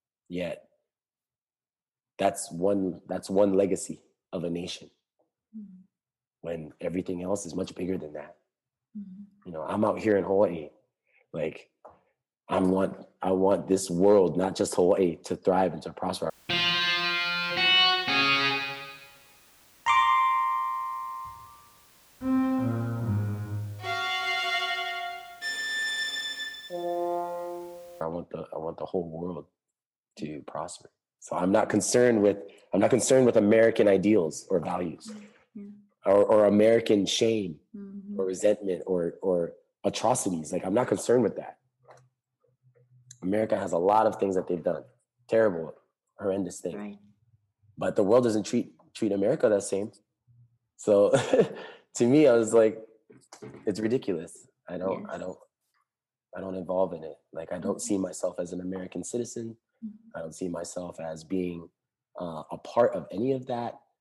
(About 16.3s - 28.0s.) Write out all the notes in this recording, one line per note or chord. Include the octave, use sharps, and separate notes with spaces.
F3
F#4
C#4 G#4
A#5 C6 D6
C4
A#2
G#2
F#4 F5
A6
F3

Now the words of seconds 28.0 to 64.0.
I want the I want the whole world to prosper. So I'm not concerned with I'm not concerned with American ideals or values mm-hmm. or, or American shame mm-hmm. or resentment or or atrocities. Like I'm not concerned with that. America has a lot of things that they've done. Terrible, horrendous things. Right. But the world doesn't treat treat America the same. So to me, I was like, it's ridiculous. I don't yes. I don't I don't involve in it. Like I don't see myself as an American citizen. I don't see myself as being uh, a part of any of that.